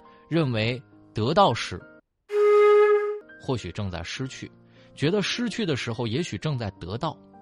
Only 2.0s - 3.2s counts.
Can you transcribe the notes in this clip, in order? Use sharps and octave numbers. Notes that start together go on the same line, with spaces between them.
G#4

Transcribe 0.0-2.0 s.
认为得到时，